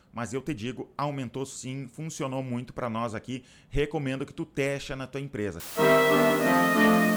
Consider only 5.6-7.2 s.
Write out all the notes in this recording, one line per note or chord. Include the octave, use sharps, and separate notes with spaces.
D#3 G3 C4 E5
D#3 G3 B3 D4
F3 A3 C4 D#5
F3 A3 D4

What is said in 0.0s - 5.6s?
Mas eu te digo, aumentou sim, funcionou muito para nós aqui. Recomendo que tu teste na tua empresa.